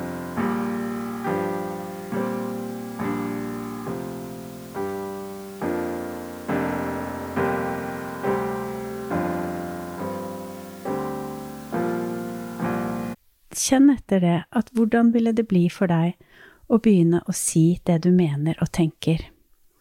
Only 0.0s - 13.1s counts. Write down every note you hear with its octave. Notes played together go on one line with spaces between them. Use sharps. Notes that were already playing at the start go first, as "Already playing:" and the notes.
Already playing: G1 F2 C3 F3 D4
A#1 A#2 G3
G2 F3 D4 G4
A#2 G3 C4
A#1 A#2 G3 D4
D2 C3 F3
G2 G3 D4 G4
F2 F3 A#3 D4 F4
F1 F2 C3 A#3 D4
G1 F2 C3 A#3 G4
D2 C3 G3 C4 G4
G1 F2 F3 D4 F4
G2 F3 C4
D2 D3 G3 C4 G4
C2 A#2 F3 A#3 F4
C2 A#2 F3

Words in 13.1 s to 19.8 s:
kjenn etter det, at hvordan ville det bli for deg å begynne å si det du mener og tenker?